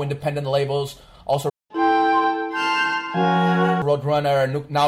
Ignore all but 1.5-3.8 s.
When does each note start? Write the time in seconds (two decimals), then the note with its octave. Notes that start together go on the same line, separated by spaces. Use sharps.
1.74 E4 A4 G5 C6
2.53 A5 C6 F6 G6
3.14 F3 C#4 F#4 A#4 G#5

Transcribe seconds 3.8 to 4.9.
Roadrunner, now